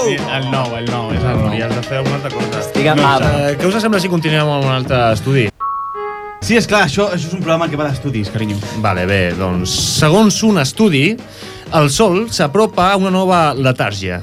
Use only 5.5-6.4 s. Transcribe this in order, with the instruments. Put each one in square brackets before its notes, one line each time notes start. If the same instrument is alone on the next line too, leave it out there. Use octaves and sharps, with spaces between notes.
[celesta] C#6 E6
[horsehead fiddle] G#4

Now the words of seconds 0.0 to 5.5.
Sí, el nou, el nou, és el nou. I has de fer alguna altra cosa. Digue'm, ah, eh, què us sembla si continuem amb un altre estudi?